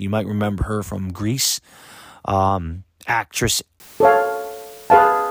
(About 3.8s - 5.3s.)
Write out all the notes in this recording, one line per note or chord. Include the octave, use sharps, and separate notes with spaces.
A4 C#5 F5
G#4 B4 F5 A5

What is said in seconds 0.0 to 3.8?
You might remember her from Grease. Um, actress